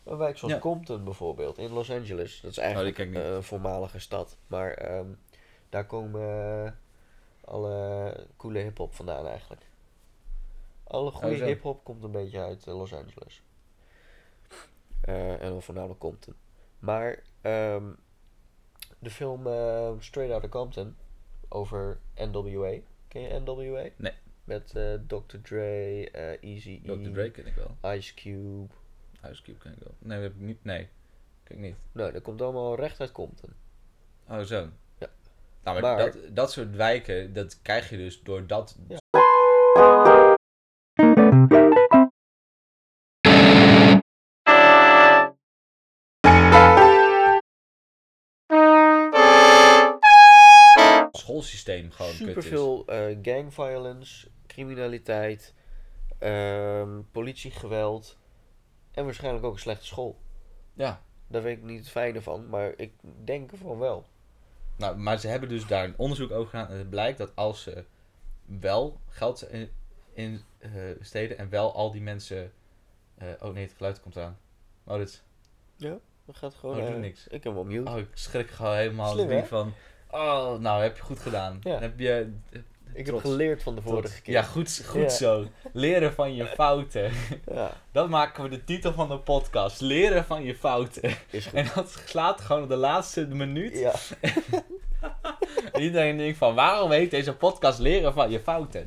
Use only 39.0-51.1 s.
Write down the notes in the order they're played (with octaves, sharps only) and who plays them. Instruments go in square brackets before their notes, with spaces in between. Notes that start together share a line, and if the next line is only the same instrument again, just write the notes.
[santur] B4 G#5 A5 C6
G#3 B3 D#5 G#5
G4 A#4 D#5 F5
[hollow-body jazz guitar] A#3 D#4
A3 B3 C#4 D5
C3
D#4 G4 A#4 C5 E5
B4 A5
C4 E5 B5
[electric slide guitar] G3 A3 C#4 D4 A4
[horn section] C#3 F#3 D4 E4 D5 A5
[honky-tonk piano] F1 G#5 C#7
[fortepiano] A4 B4 F5
[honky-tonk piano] G4 A5
[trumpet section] D#4
C4 C#4 G#4 A4 D5
G#5
A#3 C#4 D#4 E4 A4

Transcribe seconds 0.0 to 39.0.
Een wijk zoals Ja. Compton bijvoorbeeld, in Los Angeles. Dat is Oh, eigenlijk een voormalige stad. Maar ehm, daar komen alle coole hip-hop vandaan eigenlijk. Alle goede Oh, hip-hop komt een beetje uit eh, Los Angeles. Eh, en dan voornamelijk Compton. Maar ehm, de film eh, Straight Outta Compton over NWA. Ken je NWA? Nee. Met Dr. Dre, Easy Dr. Dre ken ik wel. Ice Cube. Ice Cube ken ik wel. Nee, dat heb ik niet. Nee, ken ik niet. Nou, dat komt allemaal recht uit Compton. Oh, zo. Ja. Nou, maar, Maar- dat, dat soort wijken, dat krijg je dus doordat het Ja.